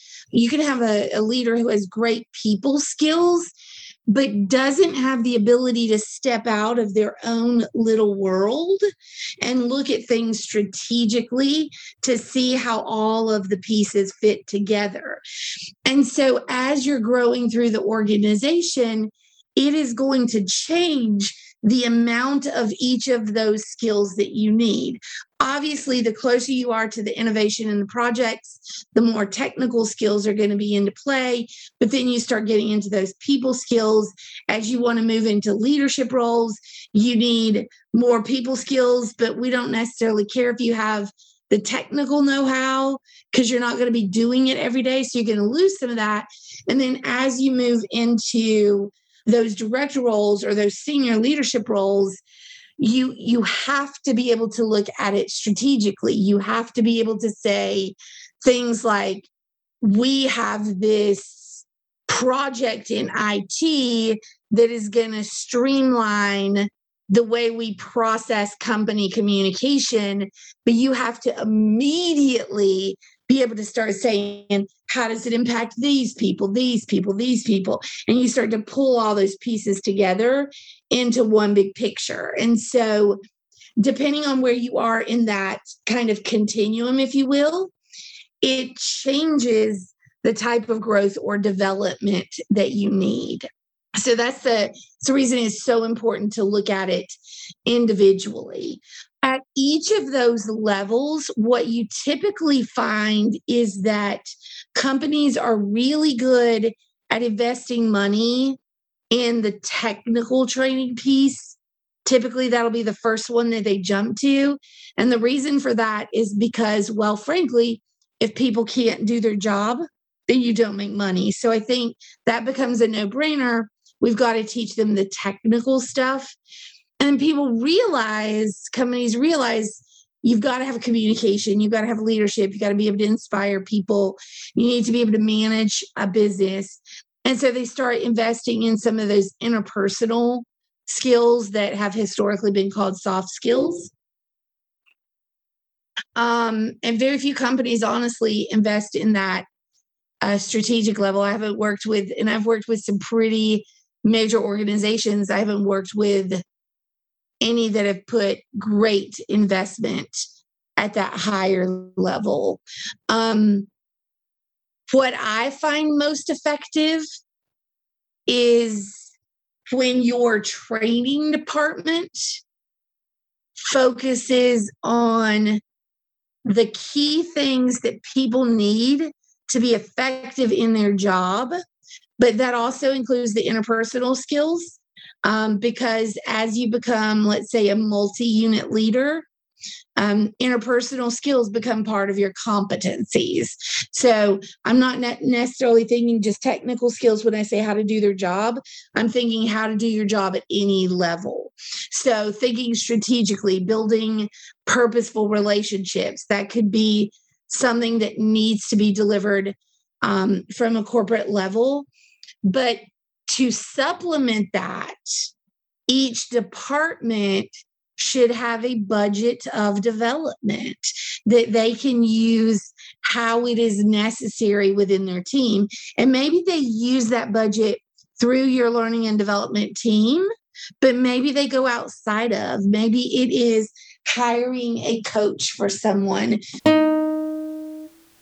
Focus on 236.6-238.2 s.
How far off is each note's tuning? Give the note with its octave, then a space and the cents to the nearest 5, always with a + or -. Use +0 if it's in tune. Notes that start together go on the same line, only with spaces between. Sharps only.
D#4 +0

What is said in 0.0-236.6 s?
You can have a, a leader who has great people skills but doesn't have the ability to step out of their own little world and look at things strategically to see how all of the pieces fit together. And so, as you're growing through the organization, it is going to change the amount of each of those skills that you need. Obviously, the closer you are to the innovation and the projects, the more technical skills are going to be into play. But then you start getting into those people skills. As you want to move into leadership roles, you need more people skills, but we don't necessarily care if you have the technical know how because you're not going to be doing it every day. So you're going to lose some of that. And then as you move into those director roles or those senior leadership roles, you you have to be able to look at it strategically. You have to be able to say things like we have this project in IT that is going to streamline the way we process company communication but you have to immediately be able to start saying, how does it impact these people, these people, these people? And you start to pull all those pieces together into one big picture. And so, depending on where you are in that kind of continuum, if you will, it changes the type of growth or development that you need. So that's the, that's the reason it's so important to look at it individually. At each of those levels, what you typically find is that companies are really good at investing money in the technical training piece. Typically, that'll be the first one that they jump to. And the reason for that is because, well, frankly, if people can't do their job, then you don't make money. So I think that becomes a no brainer. We've got to teach them the technical stuff and people realize, companies realize you've got to have communication, you've got to have leadership, you got to be able to inspire people, you need to be able to manage a business. And so they start investing in some of those interpersonal skills that have historically been called soft skills. Um, and very few companies honestly invest in that uh, strategic level. I haven't worked with, and I've worked with some pretty major organizations. I haven't worked with any that have put great investment at that higher level. Um, what I find most effective is when your training department focuses on the key things that people need to be effective in their job, but that also includes the interpersonal skills um, because as you become, let's say, a multi unit leader, um, interpersonal skills become part of your competencies. So I'm not necessarily thinking just technical skills when I say how to do their job. I'm thinking how to do your job at any level. So thinking strategically, building purposeful relationships that could be something that needs to be delivered um, from a corporate level. But to supplement that, each department should have a budget of development that they can use how it is necessary within their team. And maybe they use that budget through your learning and development team, but maybe they go outside of, maybe it is hiring a coach for someone,